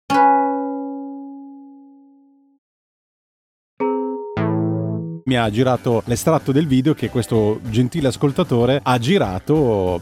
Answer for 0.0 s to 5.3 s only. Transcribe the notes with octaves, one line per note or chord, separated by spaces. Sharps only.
C#4 B4
C4 G#4 B4 A#5
A2 E3